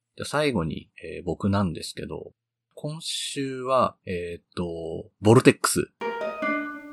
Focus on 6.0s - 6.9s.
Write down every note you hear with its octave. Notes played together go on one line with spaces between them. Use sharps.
A#4
D#5
D4